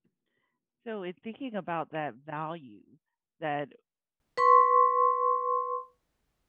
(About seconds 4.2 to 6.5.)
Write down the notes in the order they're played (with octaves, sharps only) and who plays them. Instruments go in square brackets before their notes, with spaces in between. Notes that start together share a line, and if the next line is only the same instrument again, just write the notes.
[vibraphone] B4 C6 C#6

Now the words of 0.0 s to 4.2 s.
So, in thinking about that value that